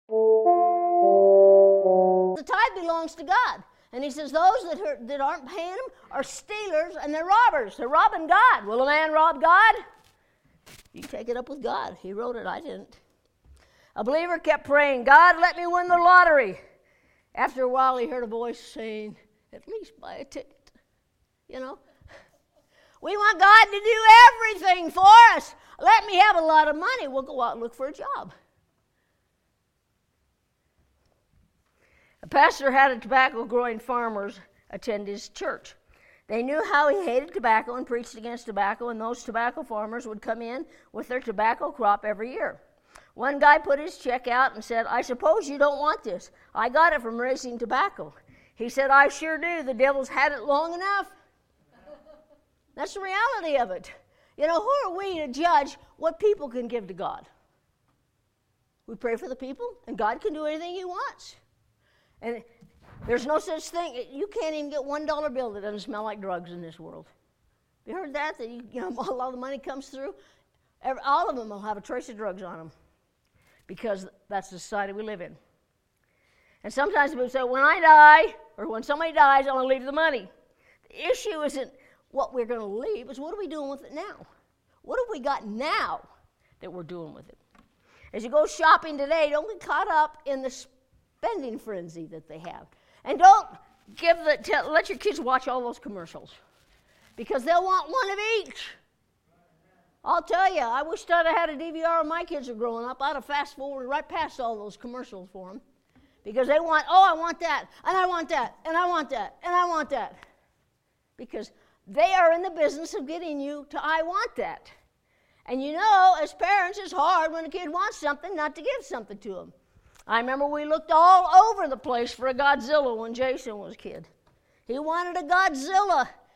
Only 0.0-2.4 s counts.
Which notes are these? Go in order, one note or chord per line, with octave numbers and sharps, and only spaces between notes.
A3
F4
G3
F#3